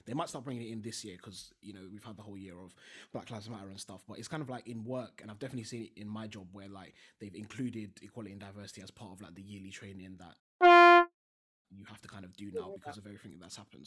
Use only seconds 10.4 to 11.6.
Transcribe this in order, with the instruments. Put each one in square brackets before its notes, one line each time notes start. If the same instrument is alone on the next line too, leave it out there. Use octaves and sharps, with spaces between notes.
[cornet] F4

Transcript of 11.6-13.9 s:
you have to kind of do now because of everything that's happened.